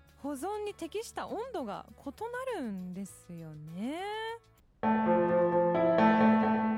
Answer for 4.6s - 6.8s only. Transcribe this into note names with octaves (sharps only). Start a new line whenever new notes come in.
A3
F3
F3
F3
E4
A3
A3
A3